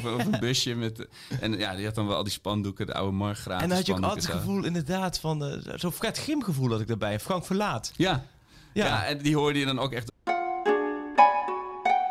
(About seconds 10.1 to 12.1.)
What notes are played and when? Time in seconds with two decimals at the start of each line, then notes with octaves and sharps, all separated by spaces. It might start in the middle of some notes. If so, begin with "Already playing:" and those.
10.27 F4 F#5
10.66 D4 D#4 F#4 G#4
11.18 D5 F#5 G#5 B5
11.48 F#4
11.85 F#5 G5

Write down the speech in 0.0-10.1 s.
Of, of een busje met... En ja, die had dan wel al die spandoeken, de oude Margraat. en dan had je ook altijd het gevoel inderdaad van... eh, Zo'n Fred Grim gevoel had ik daarbij. Frank Verlaat. Ja. Ja. En die hoorde je dan ook echt.